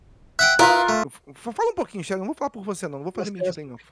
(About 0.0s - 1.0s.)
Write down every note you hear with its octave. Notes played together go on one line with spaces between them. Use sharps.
E5 F#5 G5 F#6
E4 F4 A#4 B4 F5 D#6
A3